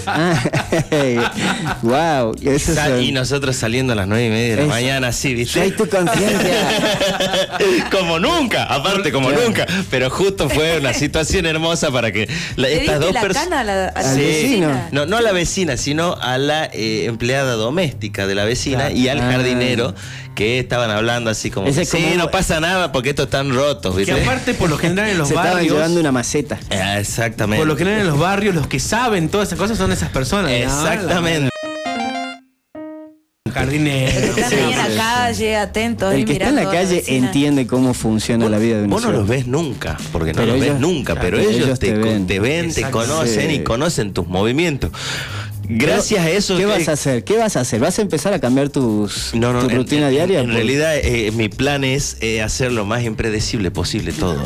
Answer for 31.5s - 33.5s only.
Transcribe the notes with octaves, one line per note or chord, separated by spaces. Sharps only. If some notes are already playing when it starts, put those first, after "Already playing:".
Already playing: D#5
D#4
C4 F5
A#3
C4 G5
F5
D#4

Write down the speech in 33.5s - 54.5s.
Los jardineros. Están Sí, ahí en sí, la sí. calle, atentos. ahí El que está en la mirando a la calle vecina. entiende cómo funciona Vos- la vida de una Vos no ciudad. los ves nunca, porque no Pero los ves ellos- nunca, pero ellos, ellos te, te ven. te ven, te Exacto. conocen Sí. y conocen tus movimientos. Gracias a eso. ¿Qué vas a hacer? ¿Qué vas a hacer? ¿Vas a empezar a cambiar tus, No, no, tu en- rutina en, diaria? En Por- realidad, eh, mi plan es eh, hacer lo más impredecible posible todo.